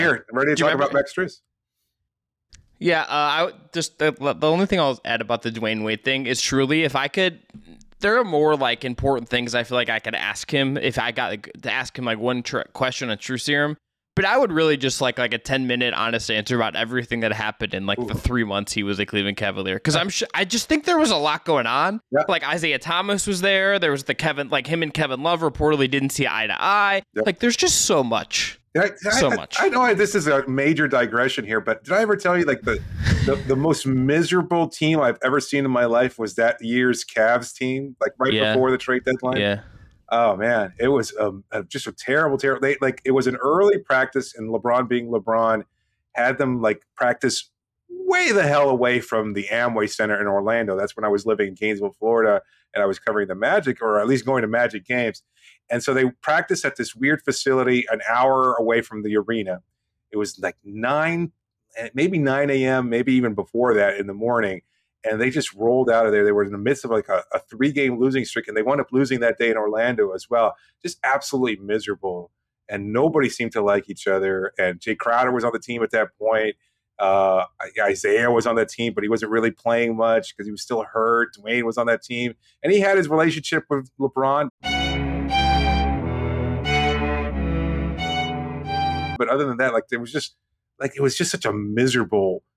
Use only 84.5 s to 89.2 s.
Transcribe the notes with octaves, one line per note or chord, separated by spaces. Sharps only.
C#2 C#3 E3 F#5
C#2 C#3 E3 G5
E2 B2
D2 D3 F#5
C#2 C#3 E3
E2 D3 F#5
E2 D3 G5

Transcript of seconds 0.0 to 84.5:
here. I'm ready to talk about Max Strus. Yeah, uh, I just the, the only thing I'll add about the Dwyane Wade thing is truly if I could there are more like important things I feel like I could ask him if I got like, to ask him like one tr- question on True Serum. But I would really just like like a ten minute honest answer about everything that happened in like Ooh. the three months he was a Cleveland Cavalier because I'm sh- I just think there was a lot going on. Yep. Like Isaiah Thomas was there. There was the Kevin like him and Kevin Love reportedly didn't see eye to eye. Yep. Like there's just so much. I, so I, much. I, I know this is a major digression here, but did I ever tell you like the, the, the most miserable team I've ever seen in my life was that year's Cavs team, like right yeah. before the trade deadline? Yeah. Oh man, it was um, just a terrible, terrible. They like it was an early practice, and LeBron being LeBron had them like practice way the hell away from the Amway Center in Orlando. That's when I was living in Gainesville, Florida, and I was covering the Magic, or at least going to Magic games. And so they practiced at this weird facility an hour away from the arena. It was like nine, eh, maybe 9 a.m., maybe even before that in the morning. And they just rolled out of there. They were in the midst of like a, a three game losing streak, and they wound up losing that day in Orlando as well. Just absolutely miserable. And nobody seemed to like each other. And Jae Crowder was on the team at that point. Uh, Isaiah was on that team, but he wasn't really playing much because he was still hurt. Dwyane was on that team, and he had his relationship with LeBron.